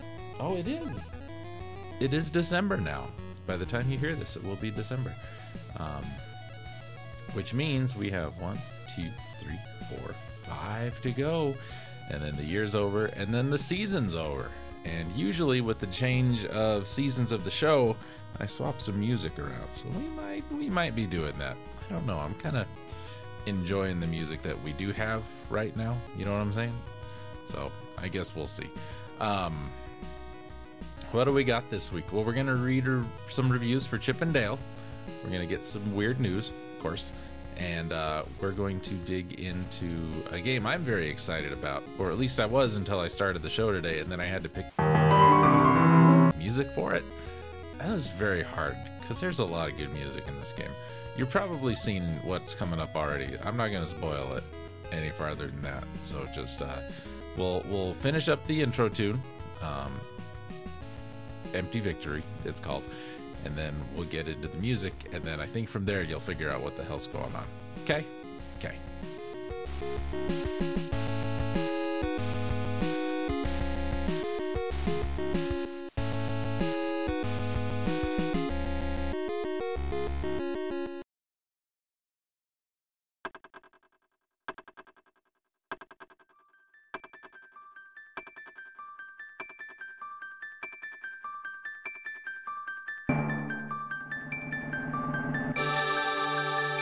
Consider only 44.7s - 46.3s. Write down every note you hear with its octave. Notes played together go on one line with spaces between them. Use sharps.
D#2
D#2
G3 B5
C6
D3
C#6
C2 D6
C#6
C2 C6
E3
C3
C#4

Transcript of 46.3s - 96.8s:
music for it. That was very hard because there's a lot of good music in this game. You're probably seeing what's coming up already. I'm not going to spoil it any farther than that. So just uh, we'll we'll finish up the intro tune, um, "Empty Victory" it's called, and then we'll get into the music, and then I think from there you'll figure out what the hell's going on. Okay, okay.